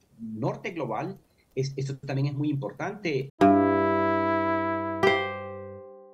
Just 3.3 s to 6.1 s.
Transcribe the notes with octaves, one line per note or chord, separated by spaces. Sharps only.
G2 E4
G4 C5